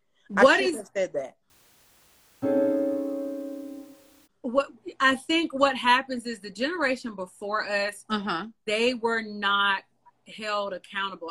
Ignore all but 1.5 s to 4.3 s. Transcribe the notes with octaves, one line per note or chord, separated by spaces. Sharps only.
C4 C#4 D#4 G#4 A4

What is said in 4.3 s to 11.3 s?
What I think what happens is the generation before us, uh-huh. they were not held accountable.